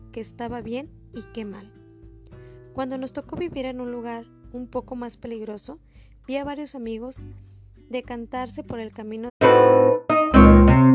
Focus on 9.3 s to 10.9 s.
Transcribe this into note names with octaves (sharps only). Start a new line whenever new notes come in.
A2 C4 D#4 F#4 A4 B4
D#4 D#5
C#2 A#2 D#3 C4 C#5
C3